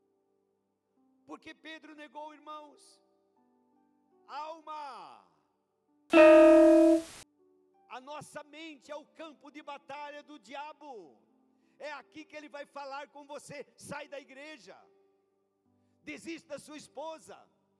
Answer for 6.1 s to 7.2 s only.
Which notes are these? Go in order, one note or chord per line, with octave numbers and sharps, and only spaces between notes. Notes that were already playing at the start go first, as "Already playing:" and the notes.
E4 D#5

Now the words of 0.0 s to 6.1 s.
Porque Pedro negou, irmãos? Alma!